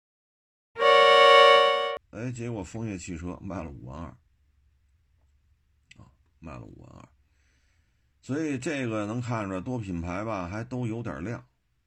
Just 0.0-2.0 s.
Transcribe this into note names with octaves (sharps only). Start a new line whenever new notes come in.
A#4 C#5 D5 F#5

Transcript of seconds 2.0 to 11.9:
哎，结果枫叶汽车卖了五万二，啊，卖了五万二。所以这个能看出来，多品牌吧，还都有点亮，